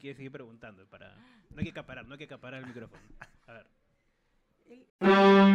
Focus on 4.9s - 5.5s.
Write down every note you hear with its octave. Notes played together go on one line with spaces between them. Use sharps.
G3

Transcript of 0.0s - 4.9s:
que quiere seguir preguntando. para No hay que acaparar, no hay que acaparar el micrófono. A ver. Él,